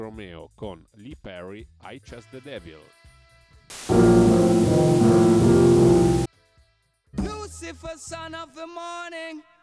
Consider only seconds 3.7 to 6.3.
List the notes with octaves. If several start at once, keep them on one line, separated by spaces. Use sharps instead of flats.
A#1 A#2 F#3 A#3
A2 F3 C4
F1 F2 D#3
A2 F3 A#3
F1 F2 C3 F3 A#3
C2 A#2 F3